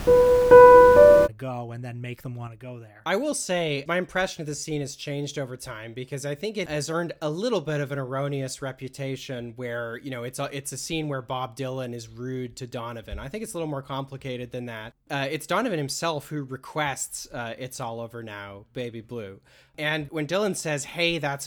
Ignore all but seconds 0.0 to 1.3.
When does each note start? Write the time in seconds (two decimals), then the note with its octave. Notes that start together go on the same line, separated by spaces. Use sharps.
0.07 B4
0.51 B4
0.96 D5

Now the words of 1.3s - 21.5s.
to go and then make them want to go there. I will say my impression of the scene has changed over time because I think it has earned a little bit of an erroneous reputation where, you know, it's a, it's a scene where Bob Dylan is rude to Donovan. I think it's a little more complicated than that. Uh, it's Donovan himself who requests uh, It's All Over Now, Baby Blue. And when Dylan says, hey, that's